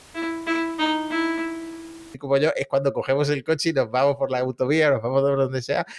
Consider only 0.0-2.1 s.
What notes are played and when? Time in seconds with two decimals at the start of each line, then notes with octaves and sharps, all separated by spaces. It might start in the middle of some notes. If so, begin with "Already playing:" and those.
0.15 E4
0.47 E4
0.79 D#4
1.11 E4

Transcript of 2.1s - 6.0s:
y como yo es cuando cogemos el coche y nos vamos por la autovía, nos vamos por donde sea,